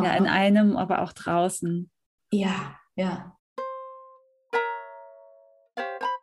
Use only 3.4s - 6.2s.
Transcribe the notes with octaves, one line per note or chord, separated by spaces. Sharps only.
C5
A#4 C#5 E5 A#5
G4 C5 C#5 F5
C5 A#5 B5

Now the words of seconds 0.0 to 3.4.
Ja, in einem, aber auch draußen. Ja, ja.